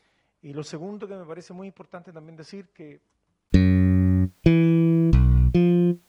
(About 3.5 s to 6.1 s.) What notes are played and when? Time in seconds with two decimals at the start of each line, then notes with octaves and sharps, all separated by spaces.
3.54 F#2
4.46 E3
5.13 B1
5.54 F3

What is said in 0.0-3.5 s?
Y lo segundo que me parece muy importante también decir que